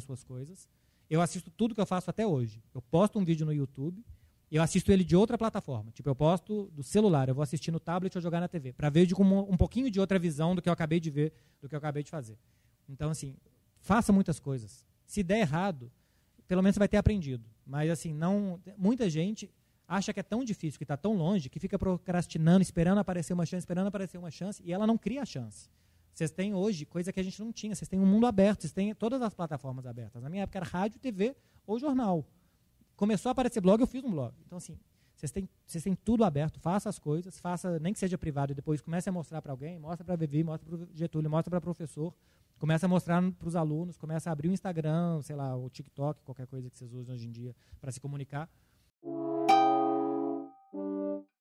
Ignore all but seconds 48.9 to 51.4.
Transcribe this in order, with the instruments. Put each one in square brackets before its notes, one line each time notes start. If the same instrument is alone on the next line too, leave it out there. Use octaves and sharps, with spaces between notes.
[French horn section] C#3 E4
[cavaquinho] G5 D#6
[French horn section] G3 D4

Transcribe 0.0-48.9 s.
suas coisas. Eu assisto tudo que eu faço até hoje. Eu posto um vídeo no YouTube, eu assisto ele de outra plataforma. Tipo, eu posto do celular, eu vou assistir no tablet ou jogar na TV, para ver de um pouquinho de outra visão do que eu acabei de ver, do que eu acabei de fazer. Então, assim, faça muitas coisas. Se der errado, pelo menos você vai ter aprendido. Mas, assim, não. Muita gente acha que é tão difícil, que está tão longe, que fica procrastinando, esperando aparecer uma chance, esperando aparecer uma chance, e ela não cria a chance. Vocês têm hoje coisa que a gente não tinha. Vocês têm um mundo aberto, vocês têm todas as plataformas abertas. Na minha época era rádio, TV ou jornal. Começou a aparecer blog, eu fiz um blog. Então, assim, vocês têm, vocês têm tudo aberto, faça as coisas, faça, nem que seja privado, e depois comece a mostrar para alguém, mostra para a Vivi, mostra para o Getúlio, mostra para o professor, começa a mostrar para os alunos, começa a abrir o Instagram, sei lá, o TikTok, qualquer coisa que vocês usam hoje em dia para se comunicar,